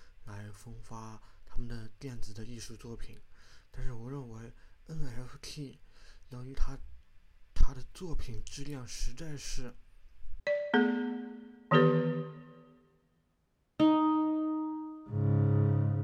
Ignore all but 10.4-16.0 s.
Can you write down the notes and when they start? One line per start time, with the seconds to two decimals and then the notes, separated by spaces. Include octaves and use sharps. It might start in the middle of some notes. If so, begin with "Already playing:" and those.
10.47 D5
10.74 A3 B3 G#4 A4
11.71 D#3 E3 B3 G4 A4 B4
13.80 D#4
15.10 G#2 C#3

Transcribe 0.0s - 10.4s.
来分发他们的电子的艺术作品。但是我认为 NFT 由于它它的作品质量实在是